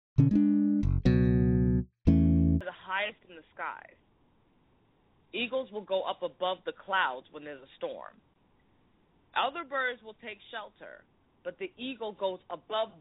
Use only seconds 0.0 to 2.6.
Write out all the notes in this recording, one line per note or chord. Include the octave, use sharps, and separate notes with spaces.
B2 D3 C#4
G#3 C#4 D4
F#1
C#2 B2 F#3
E2 E3 A3 C#4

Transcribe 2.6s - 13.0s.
the highest in the skies. Eagles will go up above the clouds when there's a storm. Other birds will take shelter, but the eagle goes above